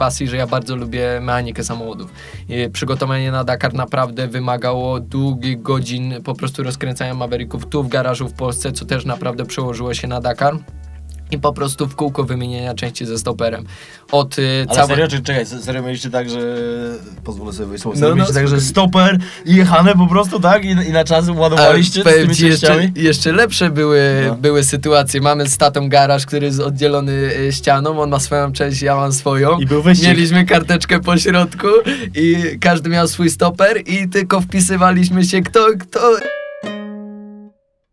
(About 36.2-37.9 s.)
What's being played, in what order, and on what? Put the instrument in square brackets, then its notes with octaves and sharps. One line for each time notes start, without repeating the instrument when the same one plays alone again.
[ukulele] C#5 D5
[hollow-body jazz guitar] G#3 D#5